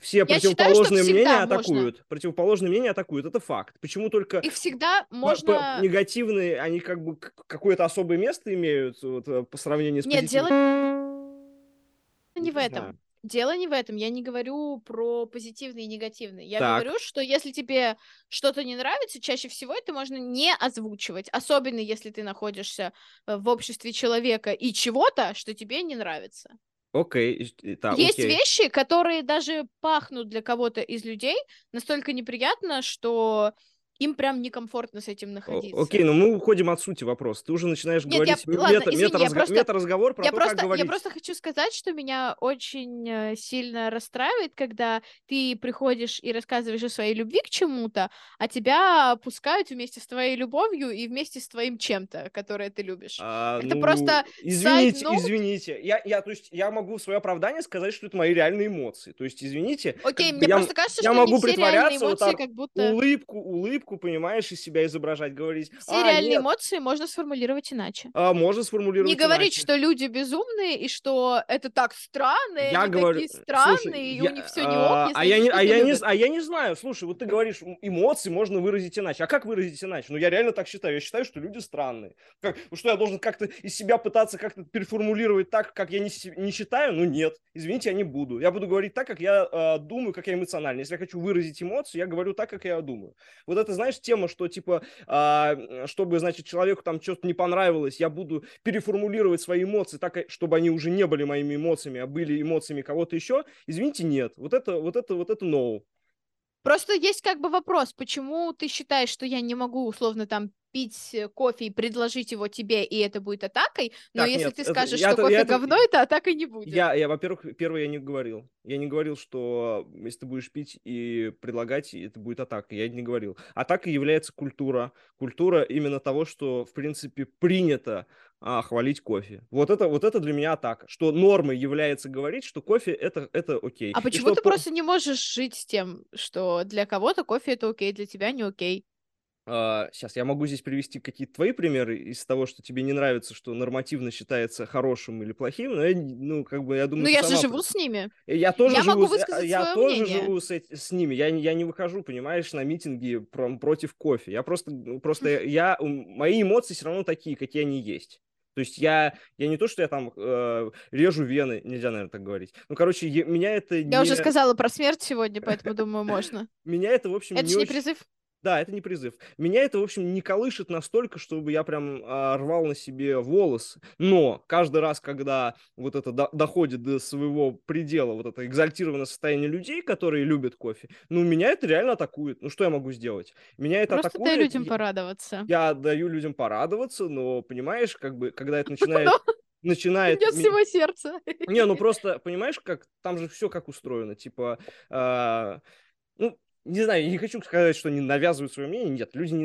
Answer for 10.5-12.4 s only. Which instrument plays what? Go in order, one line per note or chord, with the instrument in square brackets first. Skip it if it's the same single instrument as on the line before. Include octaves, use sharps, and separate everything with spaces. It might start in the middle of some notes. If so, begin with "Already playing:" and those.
Already playing: [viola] C#4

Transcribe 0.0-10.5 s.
все Я что противоположные мнения можно. атакуют. Противоположные мнения атакуют, это факт. Почему только Их всегда можно... негативные, они как бы какое-то особое место имеют вот, э, по сравнению с Нет, дело